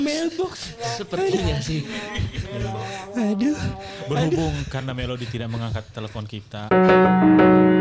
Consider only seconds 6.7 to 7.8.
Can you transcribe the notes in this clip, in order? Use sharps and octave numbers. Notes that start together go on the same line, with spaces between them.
F#3
F#3
F#3
G#2
F#3